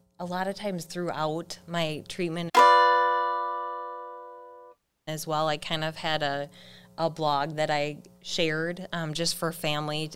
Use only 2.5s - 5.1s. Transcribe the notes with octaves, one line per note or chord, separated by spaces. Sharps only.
F4 B4 D5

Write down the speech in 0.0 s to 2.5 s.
a lot of times throughout my treatment